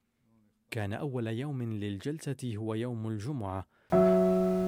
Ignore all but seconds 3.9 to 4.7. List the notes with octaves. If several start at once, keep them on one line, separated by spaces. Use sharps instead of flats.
F#3 E5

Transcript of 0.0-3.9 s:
كان أول يوم للجلسة هو يوم الجمعة